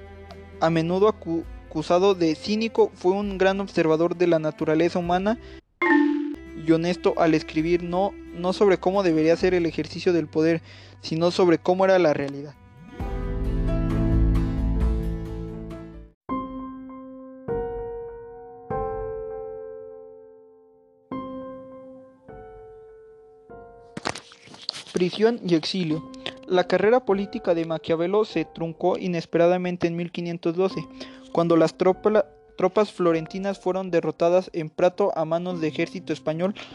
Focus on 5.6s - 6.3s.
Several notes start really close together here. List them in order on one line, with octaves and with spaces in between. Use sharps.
F4 E4 D4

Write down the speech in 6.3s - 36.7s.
y honesto al escribir no, no sobre cómo debería ser el ejercicio del poder, sino sobre cómo era la realidad. Prisión y exilio. La carrera política de Maquiavelo se truncó inesperadamente en 1512, cuando las tropas, tropas florentinas fueron derrotadas en Prato a manos de ejército español